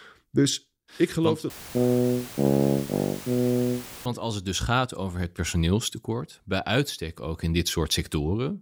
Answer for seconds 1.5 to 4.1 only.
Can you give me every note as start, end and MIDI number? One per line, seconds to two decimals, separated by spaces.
1.75 2.19 47
2.38 2.80 37
2.89 3.12 31
3.27 3.75 47